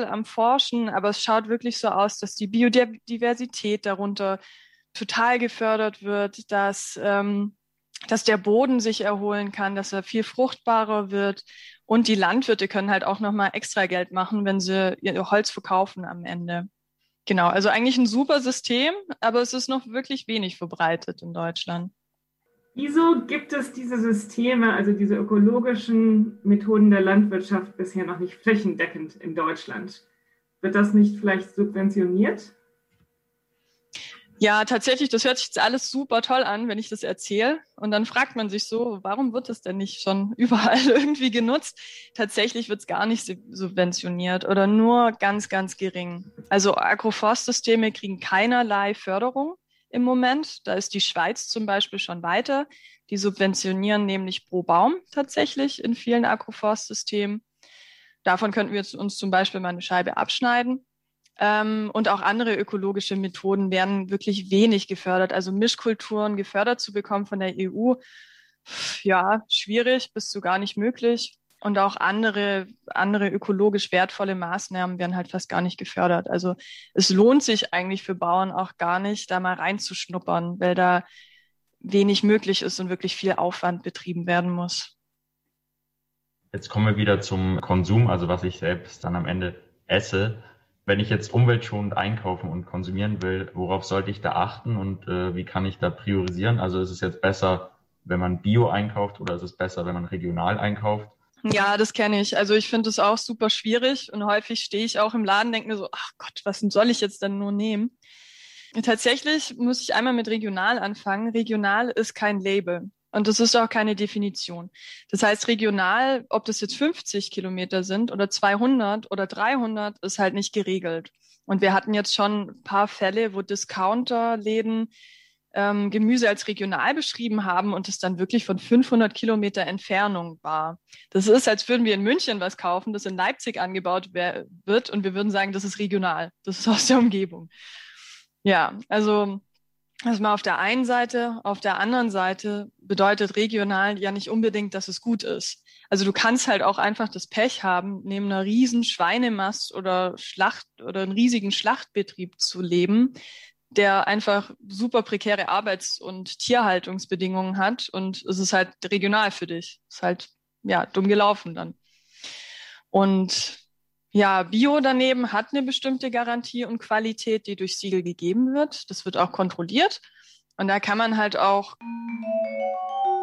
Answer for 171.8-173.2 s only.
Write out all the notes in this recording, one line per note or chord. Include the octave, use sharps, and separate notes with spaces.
A#3
A3
E5
C#5
F#5
C#6
G5
F#4